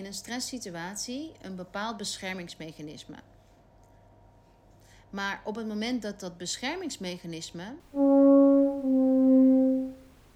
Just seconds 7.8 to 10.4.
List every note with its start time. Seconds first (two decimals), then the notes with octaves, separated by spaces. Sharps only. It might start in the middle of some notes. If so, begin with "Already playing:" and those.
7.96 C#4
8.79 C4